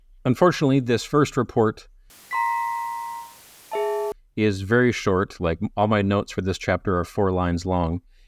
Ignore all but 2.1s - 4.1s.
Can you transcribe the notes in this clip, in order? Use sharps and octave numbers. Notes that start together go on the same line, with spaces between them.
A#5 C6 B6
G#4 E5 A5